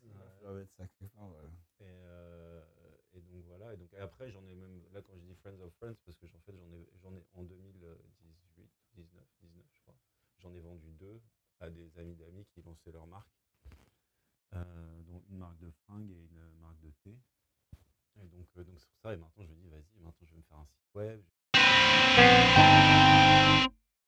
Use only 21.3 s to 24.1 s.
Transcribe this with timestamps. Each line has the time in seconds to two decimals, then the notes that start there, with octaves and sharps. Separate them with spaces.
21.55 C4 B4
22.17 A#1 B3 C7
22.56 G1 D#4 G5 A5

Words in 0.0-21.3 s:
ouais. Et, euh, et donc voilà. Et donc et après, j'en ai même là quand je dis Friends of Friends, parce que en fait, j'en ai, j'en ai en 2018 ou 19, 19 je crois. J'en ai vendu deux à des amis d'amis qui lançaient leur marque, euh, dont une marque de fringues et une marque de thé. Et donc euh, donc c'est pour ça. Et maintenant, je me dis, vas-y, maintenant je vais me faire un site web, je